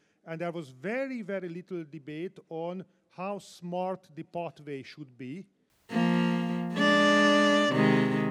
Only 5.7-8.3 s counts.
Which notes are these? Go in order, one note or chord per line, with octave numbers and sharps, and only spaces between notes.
F3 A#3
G#3 D4 D5
C3 D#3 G#3